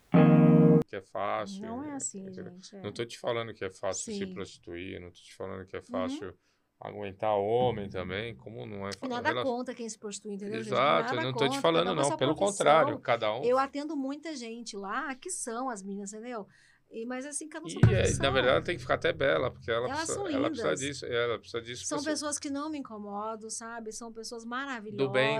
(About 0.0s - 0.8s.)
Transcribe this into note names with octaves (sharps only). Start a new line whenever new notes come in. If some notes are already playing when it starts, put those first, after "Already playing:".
F2 D#3 A#3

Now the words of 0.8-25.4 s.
que é fácil. Não é né? assim, É- gente. é. Não tô te falando que é fácil se Sim. Uhum. prostituir, não tô te falando que é fácil aguentar homem também, como não é fácil. Nada Rela- contra quem se prostitui, entendeu? gente? Exato, Nada não tô te falando não, pelo contrário, cada um. Eu atendo muita gente lá que são as meninas, entendeu? E, mas assim, cada um sua E, é, profissão. na verdade, ela tem que ficar até bela, porque ela, Elas precisa, ela precisa disso. Ela precisa disso. São ser- pessoas que não me incomodam, sabe? São pessoas maravilhosas, Do bem,